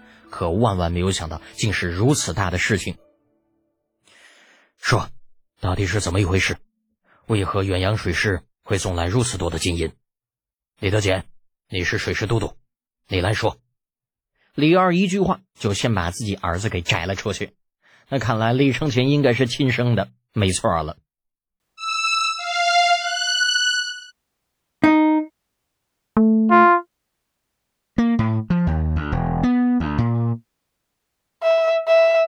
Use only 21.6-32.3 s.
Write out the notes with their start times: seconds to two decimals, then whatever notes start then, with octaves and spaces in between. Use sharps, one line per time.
21.76 E6
22.37 F5
22.99 F#6
24.84 D#4
26.17 A3
26.51 F4
27.98 A#3
28.19 A2
28.50 F3
28.67 D#2
28.96 D2
29.12 E1
29.43 B3
29.80 D2
29.98 A#2
31.43 E5
31.87 E5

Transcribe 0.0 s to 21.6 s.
可万万没有想到，竟是如此大的事情。说，到底是怎么一回事？为何远洋水师会送来如此多的金银？李德简，你是水师都督，你来说。李二一句话就先把自己儿子给摘了出去。那看来李承前应该是亲生的，没错了。